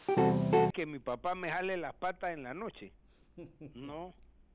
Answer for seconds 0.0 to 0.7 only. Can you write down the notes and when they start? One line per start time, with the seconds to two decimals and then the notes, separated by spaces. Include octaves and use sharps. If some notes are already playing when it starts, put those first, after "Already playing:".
0.09 G4
0.17 E2 C3 G3 C4 F#4 A4
0.53 F#4 A4